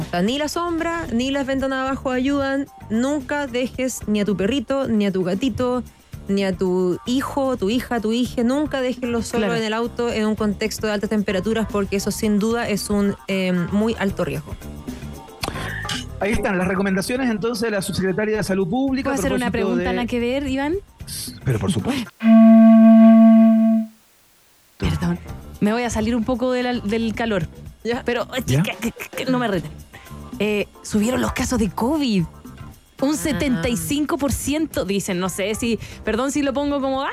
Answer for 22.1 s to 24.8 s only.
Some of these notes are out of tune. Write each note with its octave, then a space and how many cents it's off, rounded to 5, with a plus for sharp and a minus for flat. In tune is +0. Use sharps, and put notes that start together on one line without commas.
A3 +30